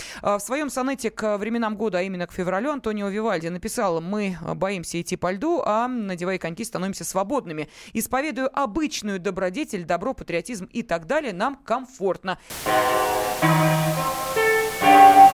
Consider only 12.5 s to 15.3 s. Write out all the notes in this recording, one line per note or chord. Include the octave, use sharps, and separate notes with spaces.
G#2 B2
D#3 D#4
C4
A4
F#2 C#3 G4